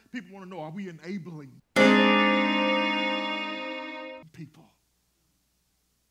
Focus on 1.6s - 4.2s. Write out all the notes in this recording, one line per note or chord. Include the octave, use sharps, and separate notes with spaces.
G#3 C4 D4 D#4 G#4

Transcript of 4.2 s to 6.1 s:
people?